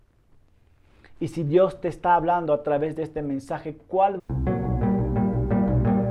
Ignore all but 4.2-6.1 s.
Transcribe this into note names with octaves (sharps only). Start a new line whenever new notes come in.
C2
A#2 F#3
B1
A#2 G3
B1
A#2 G3
B1
A#2 G3
B1
A#2 G3